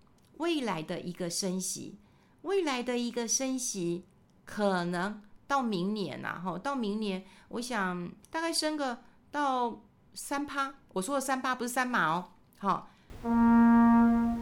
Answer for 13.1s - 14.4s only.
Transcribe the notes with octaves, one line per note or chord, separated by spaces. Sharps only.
A#3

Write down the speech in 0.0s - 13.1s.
未来的一个升息，未来的一个升息，可能到明年呐，哈，到明年，我想大概升个到三趴。我说的三趴不是三码哦，好，